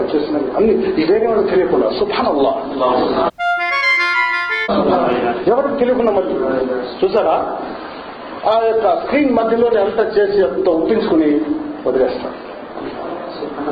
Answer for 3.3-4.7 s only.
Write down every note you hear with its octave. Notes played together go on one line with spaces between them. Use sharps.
F5
F4
C#5
C6
F4
B5
F4
A4